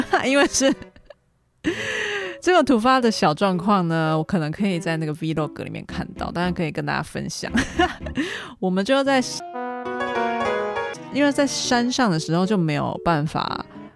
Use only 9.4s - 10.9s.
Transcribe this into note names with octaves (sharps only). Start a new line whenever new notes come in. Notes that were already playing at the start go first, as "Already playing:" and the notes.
Already playing: F4
B3
B3 F#4
C#5
B4
A#3 F#4 A#4
C#5
G#3 G#4 B4
A#4 C#5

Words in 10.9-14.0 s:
因为在山上的时候就没有办法。